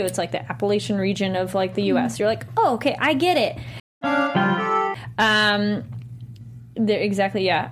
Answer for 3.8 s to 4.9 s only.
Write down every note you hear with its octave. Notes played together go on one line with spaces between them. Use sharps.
C#4 D4 F5
F3 G3 F4 G5
G4 A4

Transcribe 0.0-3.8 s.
It's like the Appalachian region of like the U.S. You're like, oh, okay, I get it.